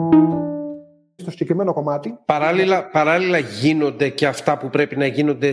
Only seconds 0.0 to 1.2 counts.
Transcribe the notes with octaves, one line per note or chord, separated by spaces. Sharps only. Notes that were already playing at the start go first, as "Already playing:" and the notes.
Already playing: E3
D#4
D4